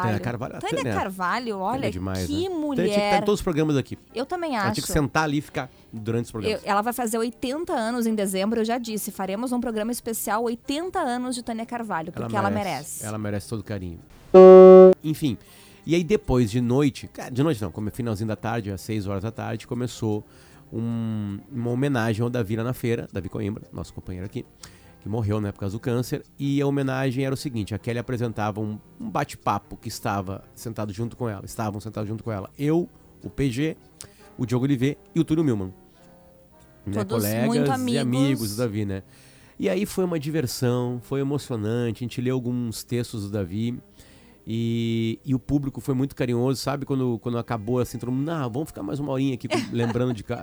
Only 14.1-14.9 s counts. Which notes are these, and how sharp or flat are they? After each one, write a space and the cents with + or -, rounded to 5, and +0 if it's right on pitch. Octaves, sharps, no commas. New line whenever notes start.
F#3 +15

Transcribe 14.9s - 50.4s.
Enfim. E aí depois de noite, de noite não, como é finalzinho da tarde, às 6 horas da tarde, começou um- uma homenagem ao Davi lá na feira, Davi Coimbra, nosso companheiro aqui, que morreu, né, por causa do câncer. E a homenagem era o seguinte, a Kelly apresentava um, um bate-papo que estava sentado junto com ela, estavam sentados junto com ela, eu, o PG, o Diogo Olivet e o Túlio Milman. Né, Todos colegas muito e amigos. amigos do Davi, né? E aí foi uma diversão, foi emocionante. A gente leu alguns textos do Davi e, e o público foi muito carinhoso, sabe? Quando, quando acabou assim, todo mundo, não, vamos ficar mais uma horinha aqui lembrando de,